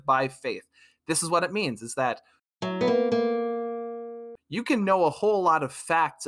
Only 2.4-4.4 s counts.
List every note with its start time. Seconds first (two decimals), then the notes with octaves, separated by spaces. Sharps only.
2.62 F#3
2.81 B3
2.88 A#3
3.12 A#3